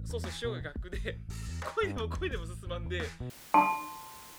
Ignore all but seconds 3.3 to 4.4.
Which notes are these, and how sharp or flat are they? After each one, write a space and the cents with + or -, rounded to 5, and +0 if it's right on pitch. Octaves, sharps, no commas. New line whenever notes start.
A5 +0 C6 +0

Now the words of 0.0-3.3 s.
そうそう潮が逆で恋でも恋でも進まんで